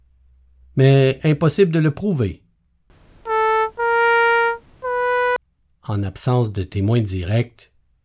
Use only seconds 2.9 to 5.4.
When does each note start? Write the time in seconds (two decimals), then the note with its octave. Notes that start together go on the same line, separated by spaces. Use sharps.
3.28 A4
3.80 A#4
4.85 B4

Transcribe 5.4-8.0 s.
En absence de témoins directs,